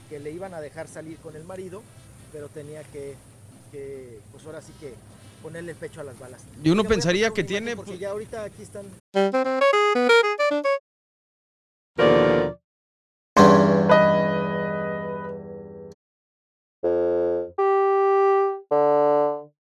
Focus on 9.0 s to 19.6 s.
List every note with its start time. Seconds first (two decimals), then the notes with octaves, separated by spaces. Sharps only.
9.16 G3
9.33 C4
9.45 C4
9.61 C#5
9.73 G#4
9.95 B3
10.09 A#4
10.23 G#4
10.39 D5
10.51 D4
10.64 C#5
11.99 D#2 B2 D3 F3 A#4 D5
13.37 E2 G2 C#4 C6
13.89 B4 D#5
16.84 F2
17.58 G4
18.71 D3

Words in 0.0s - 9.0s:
que le iban a dejar salir con el marido, pero tenía que, que, pues ahora sí que ponerle el pecho a las balas. Y uno pensaría que tiene, Porque pues- ya ahorita aquí están